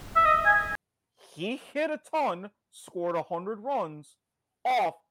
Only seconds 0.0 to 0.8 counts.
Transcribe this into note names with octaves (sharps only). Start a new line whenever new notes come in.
E5
D#5
G#5